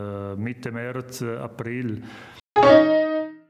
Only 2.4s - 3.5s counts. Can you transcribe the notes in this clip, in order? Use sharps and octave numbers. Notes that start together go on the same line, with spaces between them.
G#4
C#4
D#4